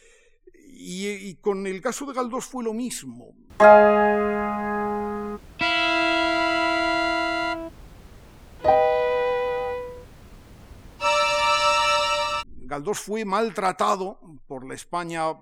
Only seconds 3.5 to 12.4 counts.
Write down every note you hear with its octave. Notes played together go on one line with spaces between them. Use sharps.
G#3 G#4 F5
E4 F5 B5
B4 D#5 G5
D5 A#5 E6